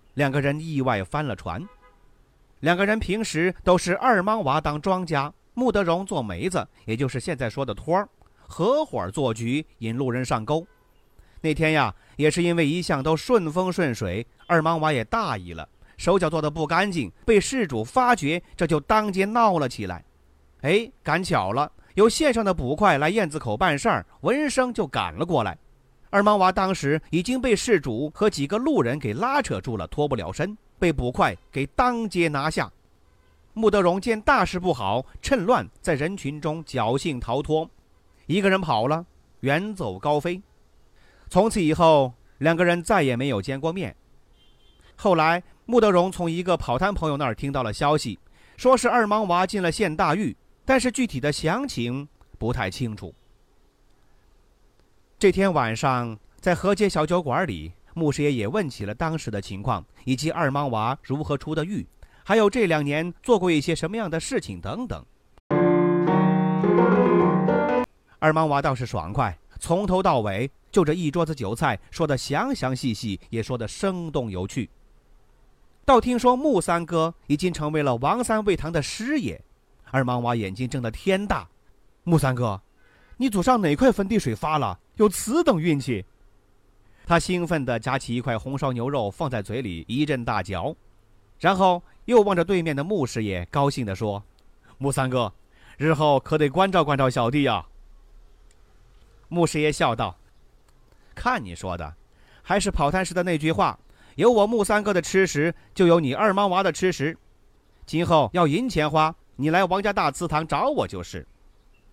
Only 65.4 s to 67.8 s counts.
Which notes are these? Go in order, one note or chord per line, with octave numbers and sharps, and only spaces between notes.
D3 F3
D#3 F#3
F3 G#3
F#3 A#3
G#3 B3
F3 G#3
D#3 F#3
A#3 D4
B3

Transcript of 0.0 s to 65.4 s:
两个人意外翻了船。两个人平时都是二莽娃当庄家，穆德荣做媒子，也就是现在说的托儿，合伙做局，引路人上钩。那天呀，也是因为一向都顺风顺水，二莽娃也大意了，手脚做的不干净，被事主发觉，这就当街闹了起来。哎，赶巧了，有县上的捕快来燕子口办事儿，闻声就赶了过来。二莽娃当时已经被事主和几个路人给拉扯住了，脱不了身，被捕快给当街拿下。穆德荣见大事不好，趁乱在人群中侥幸逃脱，一个人跑了，远走高飞。从此以后，两个人再也没有见过面。后来，穆德荣从一个跑摊朋友那儿听到了消息，说是二莽娃进了县大狱，但是具体的详情不太清楚。这天晚上，在河街小酒馆里，穆师爷也问起了当时的情况，以及二莽娃如何出的狱，还有这两年做过一些什么样的事情等等。